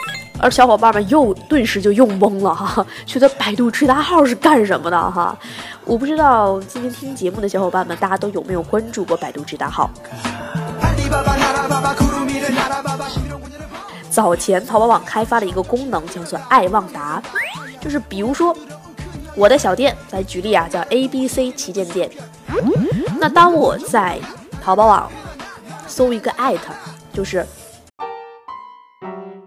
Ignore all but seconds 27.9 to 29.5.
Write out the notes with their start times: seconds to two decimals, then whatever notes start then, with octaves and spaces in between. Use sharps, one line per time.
27.99 A#4 G5 A5 D6
28.48 B5 C6
29.02 F#3 G3 G4 E5 A#5